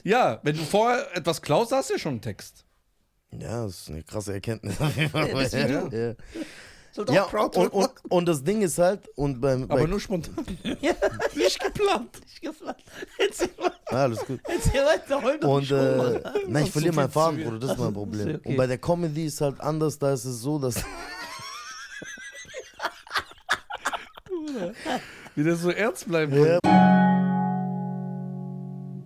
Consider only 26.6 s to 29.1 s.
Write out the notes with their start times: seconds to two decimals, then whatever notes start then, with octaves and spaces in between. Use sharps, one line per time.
26.64 C#3 F#3 D#5 F#5 G#5